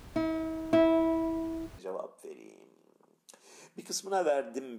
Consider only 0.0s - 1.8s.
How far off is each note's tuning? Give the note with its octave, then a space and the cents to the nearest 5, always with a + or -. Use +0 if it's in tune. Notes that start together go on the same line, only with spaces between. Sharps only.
E4 -45
E4 -15